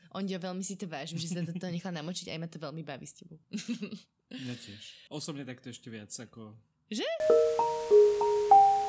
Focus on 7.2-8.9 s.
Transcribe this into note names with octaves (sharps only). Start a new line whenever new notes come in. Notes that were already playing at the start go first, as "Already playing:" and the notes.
Already playing: D#5
A#4
A#5
G#4
A#5
G5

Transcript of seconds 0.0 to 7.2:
Ondio, veľmi si to vážim, že sa to, to nechal namočiť, aj ma to veľmi baví s tebou. Ja tiež. Osobne takto ešte viac ako... Že?